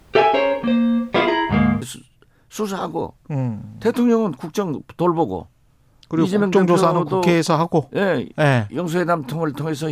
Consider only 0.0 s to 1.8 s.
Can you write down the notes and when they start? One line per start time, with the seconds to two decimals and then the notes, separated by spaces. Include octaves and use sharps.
0.15 G4 A4 E5 G5 G#5
0.33 C#4 G#4 A#4 C5 C#5
0.64 A#3 C5
1.14 G3 B3 E4 F4 G#4
1.28 E4 G#4 A#5
1.49 D2 G#2 G#3 A#3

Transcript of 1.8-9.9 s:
수, 수사하고 음. 대통령은 국정 돌보고 그리고 이재명 국정조사는 국회에서 하고 예, 예. 영수회담 통을 통해서